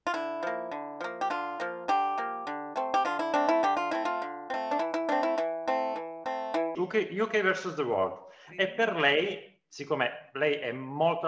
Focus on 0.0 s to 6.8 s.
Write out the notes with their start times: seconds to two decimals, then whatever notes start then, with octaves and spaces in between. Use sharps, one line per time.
0.07 F4
0.14 D3 E4
0.43 F3 A#3
0.71 D3
1.01 F3 A#3
1.21 G4
1.30 D3 F4
1.60 F3 A#3
1.88 D3 G4
2.18 F3 A#3
2.47 D3
2.76 A3 C4
2.94 G4
3.05 D3 F4
3.19 E4
3.34 A3 C4 D4
3.49 E4
3.63 D3 G4
3.77 F4
3.91 A3 C4 E4
4.05 F4
4.22 D3
4.50 A3 C4
4.71 D4
4.79 E3 E4
4.94 E4
5.09 A3 C4 D4
5.23 E4
5.38 E3 E4
5.68 A3 C4
5.96 E3
6.26 A3 C4
6.54 E3 E4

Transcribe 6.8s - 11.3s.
UK, UK versus the World. E per lei, siccome lei è molto